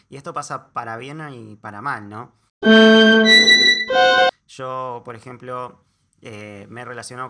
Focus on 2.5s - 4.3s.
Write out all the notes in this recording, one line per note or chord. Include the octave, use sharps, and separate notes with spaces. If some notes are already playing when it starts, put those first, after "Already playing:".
A3 G6
B6
C5 F#5